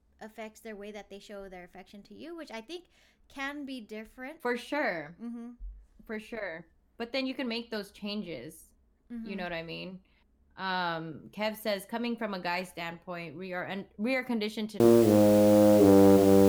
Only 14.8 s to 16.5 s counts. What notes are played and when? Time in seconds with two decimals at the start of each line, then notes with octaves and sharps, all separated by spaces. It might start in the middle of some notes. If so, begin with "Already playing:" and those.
Already playing: A#2
15.06 G#2
15.81 G2
16.18 G2